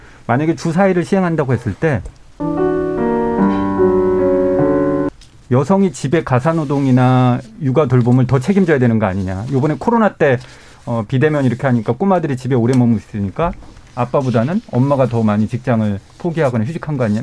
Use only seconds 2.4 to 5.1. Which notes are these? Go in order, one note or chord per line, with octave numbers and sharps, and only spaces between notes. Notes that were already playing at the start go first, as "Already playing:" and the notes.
Already playing: E3 D4
F#4
A#3
G2
F#3
C#4
D3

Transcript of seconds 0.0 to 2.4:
만약에 주 4일을 시행한다고 했을 때